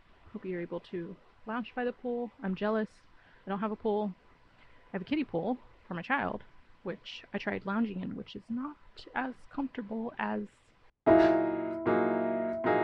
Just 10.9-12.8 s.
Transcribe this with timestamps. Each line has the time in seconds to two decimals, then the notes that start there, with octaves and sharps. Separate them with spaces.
11.06 A#2 F#3 A#3 D#4 E4 G#4
11.86 A#2 F#3 A#3 D#4 G#4
12.64 A#2 F#3 A#3 D#4 G#4